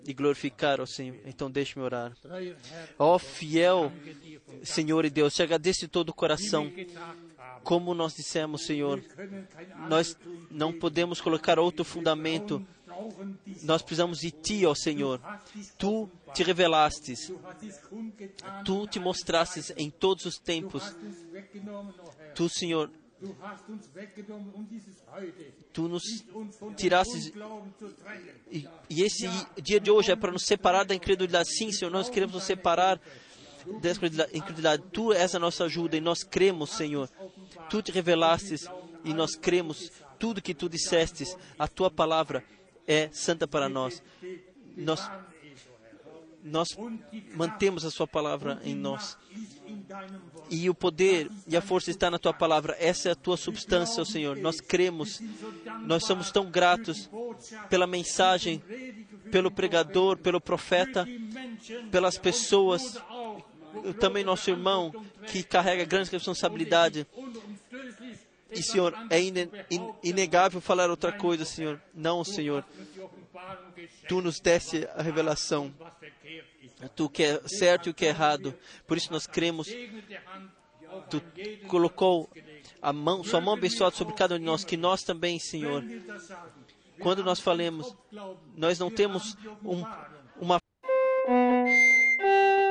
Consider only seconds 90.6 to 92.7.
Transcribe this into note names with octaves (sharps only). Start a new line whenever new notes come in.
C5
B3
C7
G4